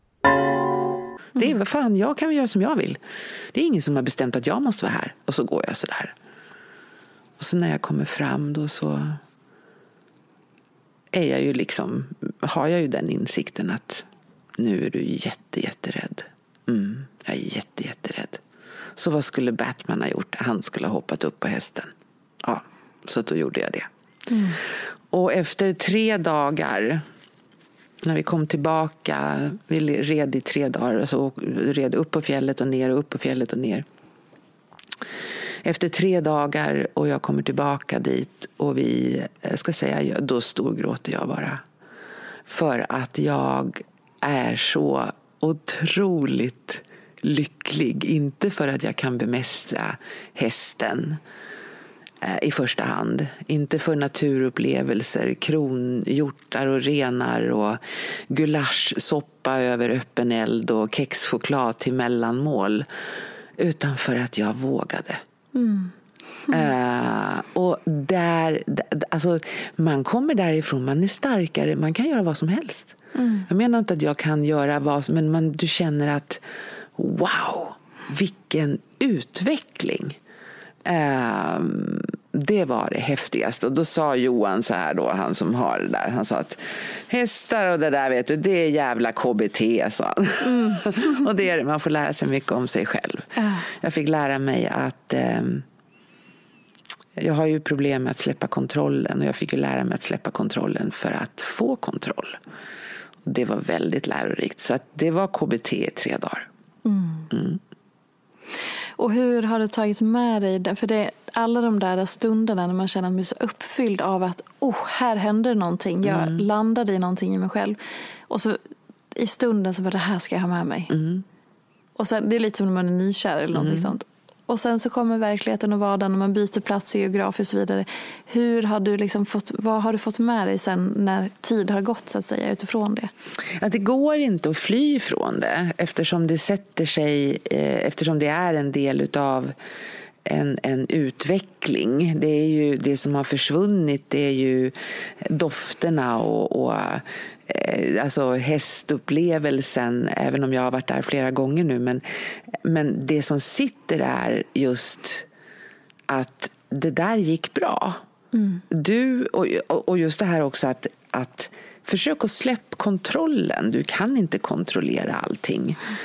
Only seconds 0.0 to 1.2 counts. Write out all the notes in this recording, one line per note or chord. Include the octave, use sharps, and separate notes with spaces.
C#3 A#3 F#4 G4 B5 C6 A6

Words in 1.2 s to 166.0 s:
Det är vad fan, jag kan göra som jag vill. Det är ingen som har bestämt att jag måste vara här. Och så går jag sådär. Och så när jag kommer fram då så är jag ju liksom, har jag ju den insikten att nu är du jätte, jätterädd. Mm, jag är jätte, jätterädd. Så vad skulle Batman ha gjort? Han skulle ha hoppat upp på hästen. Ja, så då gjorde jag det. Och efter tre dagar, när vi kom tillbaka, vi red i tre dagar, alltså red upp på fjället och ner och upp på fjället och ner. Efter tre dagar och jag kommer tillbaka dit och vi, jag ska säga, då storgråter jag bara. För att jag är så otroligt lycklig. Inte för att jag kan bemästra hästen i första hand. Inte för naturupplevelser, kronhjortar och renar och gulaschsoppa över öppen eld och kexchoklad till mellanmål. Utan för att jag vågade. Mm. Uh, och där, alltså, man kommer därifrån, man är starkare, man kan göra vad som helst. Mm. Jag menar inte att jag kan göra vad som men man, du känner att wow, vilken utveckling. Uh, det var det häftigaste. Och då sa Johan så här då, han som har det där, han sa att hästar och det där vet du, det är jävla KBT, sa han. Mm. och det är det, man får lära sig mycket om sig själv. Uh. Jag fick lära mig att um, jag har ju problem med att släppa kontrollen och jag fick ju lära mig att släppa kontrollen för att få kontroll. Det var väldigt lärorikt. Så det var KBT i tre dagar. Mm. Mm. Och hur har du tagit med dig För det, alla de där stunderna när man känner att man är så uppfylld av att oh, här händer någonting. Jag mm. landade i någonting i mig själv. Och så i stunden så var det här ska jag ha med mig. Mm. Och sen, det är lite som när man är nykär eller någonting mm. sånt. Och sen så kommer verkligheten och vardagen och man byter plats geografiskt och så vidare. Hur har du liksom fått, vad har du fått med dig sen när tid har gått så att säga utifrån det? Att det går inte att fly ifrån det eftersom det sätter sig, eh, eftersom det är en del utav en, en utveckling. Det är ju det som har försvunnit, det är ju dofterna och, och alltså hästupplevelsen, även om jag har varit där flera gånger nu. Men, men det som sitter är just att det där gick bra. Mm. Du, och, och just det här också att, att Försök att släppa kontrollen. Du kan inte kontrollera allting.